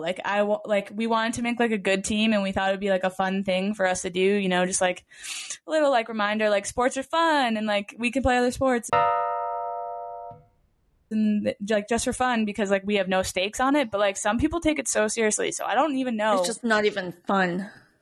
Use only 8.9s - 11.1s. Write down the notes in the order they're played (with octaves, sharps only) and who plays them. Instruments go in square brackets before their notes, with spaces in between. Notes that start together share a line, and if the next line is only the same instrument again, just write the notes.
[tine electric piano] B4 D5 F5 A#5 D#6 E6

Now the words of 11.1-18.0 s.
and like just for fun because like we have no stakes on it. But like some people take it so seriously, so I don't even know. It's just not even fun.